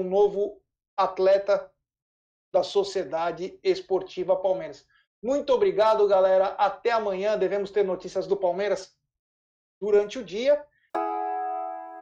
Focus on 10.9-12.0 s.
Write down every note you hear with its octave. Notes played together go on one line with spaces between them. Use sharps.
E4 G#4 F#5